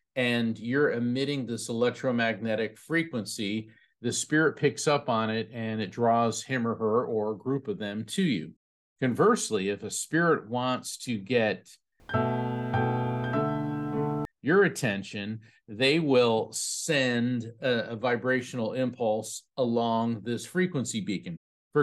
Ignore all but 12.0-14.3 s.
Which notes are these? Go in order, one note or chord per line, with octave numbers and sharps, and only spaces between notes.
G6
B2 A3 E5 E6
B2 A3 G5 G6
G6
D3 A3 E5 E6
D3 A3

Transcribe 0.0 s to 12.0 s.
and you're emitting this electromagnetic frequency, the spirit picks up on it and it draws him or her or a group of them to you. Conversely, if a spirit wants to get